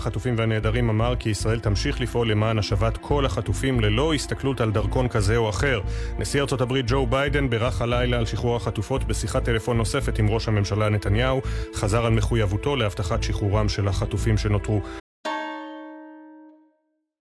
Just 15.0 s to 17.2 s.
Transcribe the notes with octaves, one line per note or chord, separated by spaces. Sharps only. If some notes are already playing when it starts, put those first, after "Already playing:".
D#4 C#5 A5 C#6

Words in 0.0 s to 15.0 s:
החטופים והנעדרים, אמר כי ישראל תמשיך לפעול למען השבת כל החטופים ללא הסתכלות על דרכון כזה או אחר. נשיא ארצות הברית ג'ו ביידן בירך הלילה על שחרור החטופות בשיחת טלפון נוספת עם ראש הממשלה נתניהו, חזר על מחויבותו להבטחת שחרורם של החטופים שנותרו